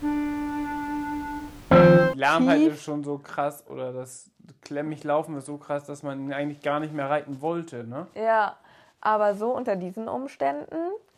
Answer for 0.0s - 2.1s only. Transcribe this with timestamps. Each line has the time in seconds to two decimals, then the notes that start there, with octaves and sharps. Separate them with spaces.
0.02 D4
1.71 D#3 F3 C4 C5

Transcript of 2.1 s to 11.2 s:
Die Lahmheit ist schon so krass oder das klemmig laufen ist so krass, dass man ihn eigentlich gar nicht mehr reiten wollte, ne? Ja, aber so unter diesen Umständen